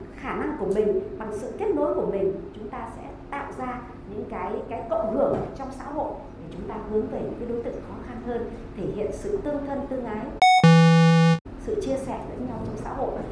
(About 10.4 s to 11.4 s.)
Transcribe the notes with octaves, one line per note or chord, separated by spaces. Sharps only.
F#5
E3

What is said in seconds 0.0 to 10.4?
khả năng của mình, bằng sự kết nối của mình, chúng ta sẽ tạo ra những cái cái cộng hưởng trong xã hội để chúng ta hướng về những cái đối tượng khó khăn hơn, thể hiện sự tương thân tương ái,